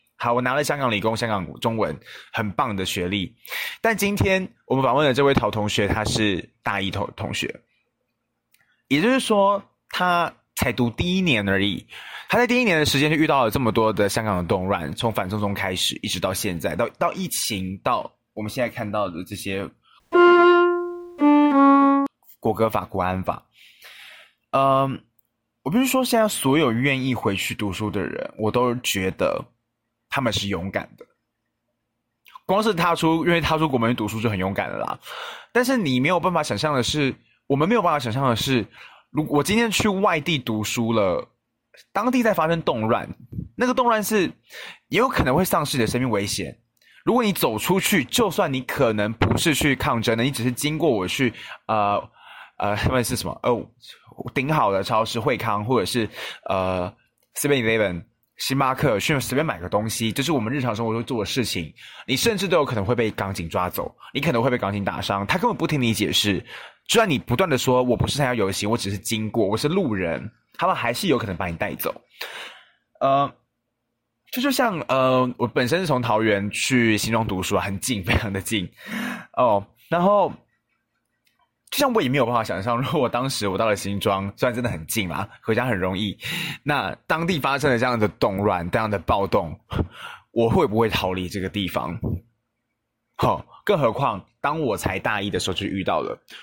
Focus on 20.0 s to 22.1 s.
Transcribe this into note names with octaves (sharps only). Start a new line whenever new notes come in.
F4
D4
C#4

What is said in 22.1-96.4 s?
国歌法、国安法。嗯，我不是说现在所有愿意回去读书的人，我都觉得他们是勇敢的。光是踏出，因为踏出国门去读书就很勇敢的啦。但是你没有办法想象的是，我们没有办法想象的是，如我今天去外地读书了，当地在发生动乱，那个动乱是也有可能会丧失你的生命危险。如果你走出去，就算你可能不是去抗争的，你只是经过我去，呃呃，他们是什么？哦，顶好的超市惠康，或者是呃 Seven Eleven。星巴克去随便买个东西，就是我们日常生活中做的事情。你甚至都有可能会被港警抓走，你可能会被港警打伤。他根本不听你解释，就算你不断的说“我不是参加游行，我只是经过，我是路人”，他们还是有可能把你带走。呃，这就，就像呃，我本身是从桃园去新庄读书，很近，非常的近哦。然后。就像我也没有办法想象，如果当时我到了新庄，虽然真的很近啦，回家很容易，那当地发生了这样的动乱、这样的暴动，我会不会逃离这个地方？好，更何况当我才大一的时候就遇到了，